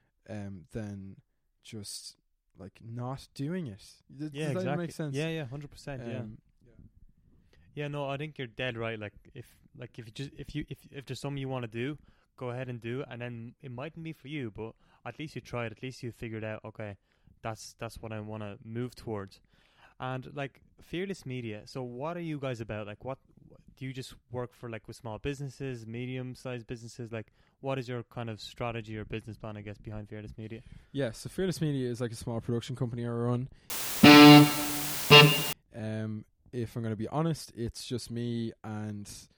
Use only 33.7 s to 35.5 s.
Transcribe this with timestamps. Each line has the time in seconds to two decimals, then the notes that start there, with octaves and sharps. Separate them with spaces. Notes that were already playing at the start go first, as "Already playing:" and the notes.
34.04 D3
35.12 D3